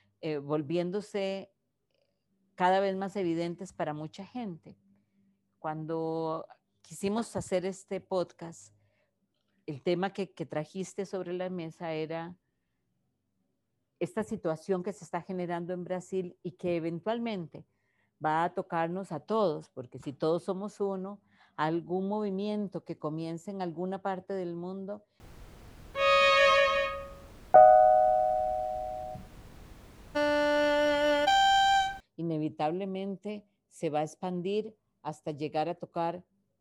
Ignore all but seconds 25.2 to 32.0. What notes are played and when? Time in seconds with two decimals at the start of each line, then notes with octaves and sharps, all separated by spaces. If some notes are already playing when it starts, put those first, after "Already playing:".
25.97 C#5 D#5
27.54 D#5 F#5
30.16 D4
31.27 G5